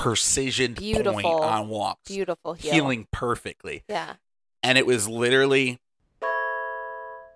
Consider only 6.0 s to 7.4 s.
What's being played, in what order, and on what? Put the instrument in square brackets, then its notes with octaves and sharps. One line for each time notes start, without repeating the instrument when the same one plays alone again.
[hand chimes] A4 C5 E5 B5 C#6 G#6